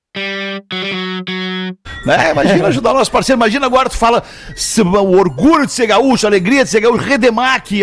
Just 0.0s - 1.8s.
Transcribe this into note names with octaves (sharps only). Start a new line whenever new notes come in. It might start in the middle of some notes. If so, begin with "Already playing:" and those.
G3
F#3
G3
F#3
F#3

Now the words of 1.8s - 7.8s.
Né? Imagina ajudar o nosso parceiro. Imagina agora tu fala o orgulho de ser gaúcho, a alegria de ser gaúcho, Redemac.